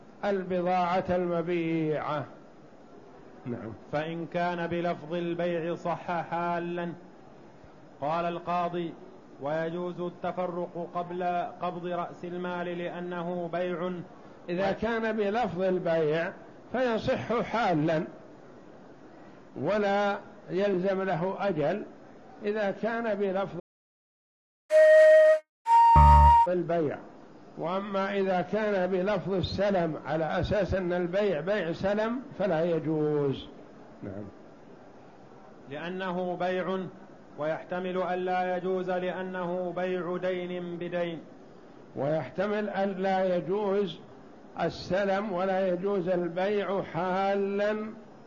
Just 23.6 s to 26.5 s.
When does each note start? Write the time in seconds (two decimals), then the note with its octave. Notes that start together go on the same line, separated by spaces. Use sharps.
24.72 D#5
25.67 A#5
25.96 D2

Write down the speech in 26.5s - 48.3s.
البيع. وأما إذا كان بلفظ السلم على أساس أن البيع بيع سلم فلا يجوز. نعم. لأنه بيع ويحتمل أن لا يجوز لأنه بيع دين بدين. ويحتمل أن لا يجوز السلم ولا يجوز البيع حالا